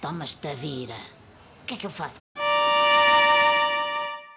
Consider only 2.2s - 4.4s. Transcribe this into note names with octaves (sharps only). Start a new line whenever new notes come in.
D5 A#5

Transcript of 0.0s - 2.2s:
Thomas Tavira. O que é que eu faço